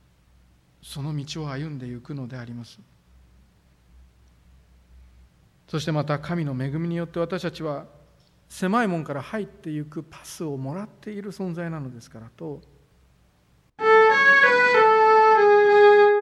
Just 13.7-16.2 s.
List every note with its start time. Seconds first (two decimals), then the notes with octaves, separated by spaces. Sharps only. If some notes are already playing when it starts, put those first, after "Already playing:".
13.81 A4
14.12 C#5
14.43 B4
14.74 A4
15.37 G#4
15.68 G#4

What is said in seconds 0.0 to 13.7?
その道を歩んでいくのであります。そしてまた神の恵みによって私たちは狭い門から入っていくパスをもらっている存在なのですからと